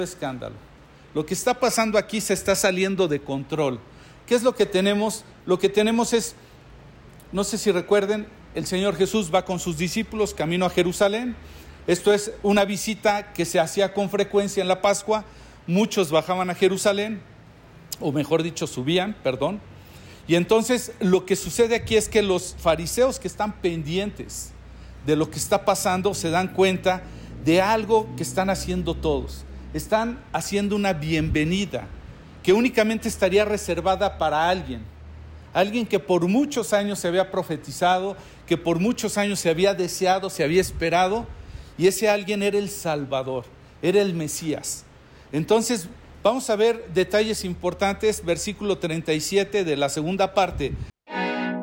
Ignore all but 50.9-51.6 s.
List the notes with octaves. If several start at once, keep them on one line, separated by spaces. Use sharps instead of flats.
F#3 B3 D#4 G#4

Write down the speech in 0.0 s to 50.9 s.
escándalo. Lo que está pasando aquí se está saliendo de control. ¿Qué es lo que tenemos? Lo que tenemos es, no sé si recuerden, el Señor Jesús va con sus discípulos camino a Jerusalén esto es una visita que se hacía con frecuencia en la Pascua. Muchos bajaban a Jerusalén, o mejor dicho, subían, perdón. Y entonces lo que sucede aquí es que los fariseos que están pendientes de lo que está pasando se dan cuenta de algo que están haciendo todos. Están haciendo una bienvenida que únicamente estaría reservada para alguien. Alguien que por muchos años se había profetizado, que por muchos años se había deseado, se había esperado, y ese alguien era el Salvador, era el Mesías. Entonces, vamos a ver detalles importantes. Versículo 37 de la segunda parte